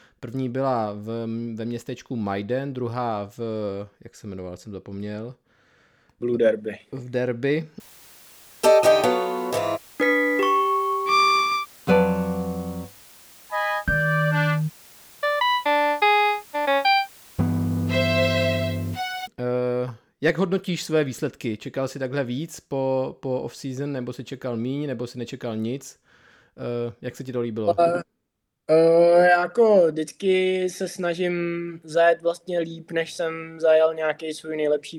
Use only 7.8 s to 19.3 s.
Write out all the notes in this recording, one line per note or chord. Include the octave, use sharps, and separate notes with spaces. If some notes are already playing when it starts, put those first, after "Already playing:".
G4 A4 D5 D#5 G5
E2 D3 D#4 G4 D#5 G5
F#3 B3 F4 A4 C#5
G#2 E3 E4 F4
D4 B4 B6
G4 C#6
D6
F2 F#3 B4 D5 A5
D#5 G#5 B5
D#3 D5 G6
D4
D5
B5
D4
G#4
D4
C#4
G5
G2 E3 B3
C5 E5
F#5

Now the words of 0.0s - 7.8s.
první byla v, ve městečku Majden, druhá v, jak se jmenoval, jsem zapomněl. Blue Derby. V Derby.